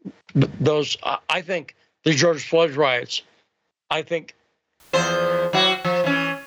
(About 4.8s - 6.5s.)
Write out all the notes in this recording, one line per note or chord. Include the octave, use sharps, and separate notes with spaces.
E2 F3 C5
F#3 E4 F#4
F3
E3 C#4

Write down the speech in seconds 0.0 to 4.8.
those, I think, the George Floyd riots, I think,